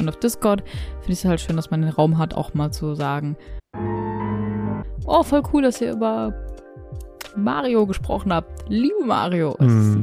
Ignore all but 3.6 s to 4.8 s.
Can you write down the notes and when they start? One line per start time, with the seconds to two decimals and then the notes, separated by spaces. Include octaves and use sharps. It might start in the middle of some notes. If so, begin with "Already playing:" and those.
3.73 A#1 G#2 F3 A3 G#5
3.85 A#5
3.96 A5
4.08 A#5
4.20 A#1 G#2 F3 A3 B5
4.65 D#3 G3 B3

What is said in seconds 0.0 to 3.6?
Und auf Discord finde ich es halt schön, dass man den Raum hat, auch mal zu sagen,